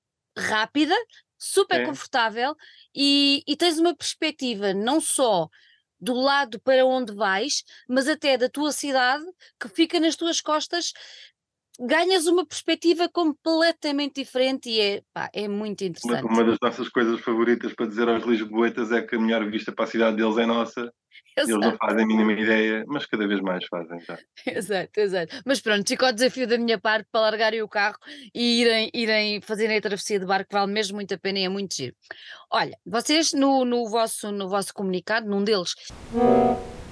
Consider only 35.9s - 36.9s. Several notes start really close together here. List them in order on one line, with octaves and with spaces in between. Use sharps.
A#3 B3 C3 F#3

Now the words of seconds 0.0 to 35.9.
rápida, super é. confortável e, e tens uma perspectiva não só do lado para onde vais, mas até da tua cidade que fica nas tuas costas, ganhas uma perspectiva completamente diferente e é, pá, é muito interessante. Uma, das nossas coisas favoritas para dizer aos lisboetas é que a melhor vista para a cidade deles é nossa Exato. Eles não fazem a mínima ideia, mas cada vez mais fazem já. Exato, exato. Mas pronto, fica o desafio da minha parte para largarem o carro e irem, irem fazerem a travessia de barco, vale mesmo muito a pena e é muito giro. Olha, vocês no, no, vosso, no vosso comunicado, num deles,